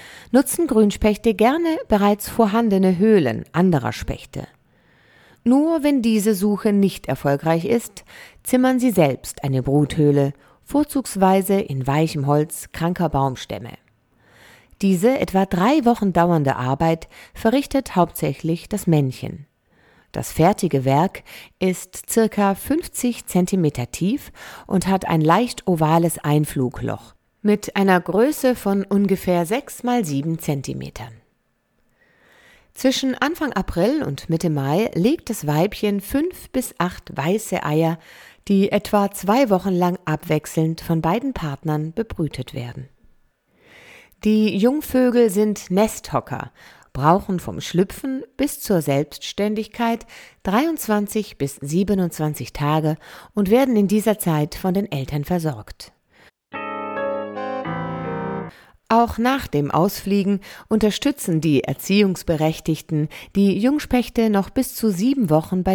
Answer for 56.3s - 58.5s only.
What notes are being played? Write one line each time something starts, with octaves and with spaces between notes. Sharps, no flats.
G#2 C#4 A4 D#5
C#5 G#6
C4 C5 F#5 G5
A1 D#2 C4 B5
G3 A#4